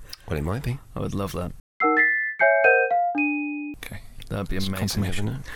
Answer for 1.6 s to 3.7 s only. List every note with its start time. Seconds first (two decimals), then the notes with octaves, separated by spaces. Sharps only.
1.80 D#4 A#4 F#5 E6 C7
1.97 A6 B6 C7
2.39 C#5 E5 G#5 G6 C7 C#7
2.64 A#4 C5 D#5 F#5 G6 D#7
2.91 F5
3.15 D4 D#7